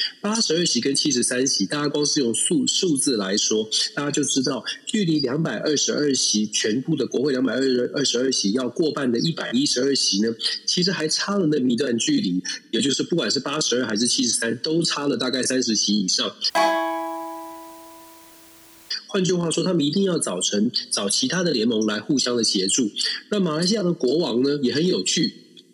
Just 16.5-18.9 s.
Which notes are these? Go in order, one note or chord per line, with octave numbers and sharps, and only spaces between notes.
E4 G#5 C#6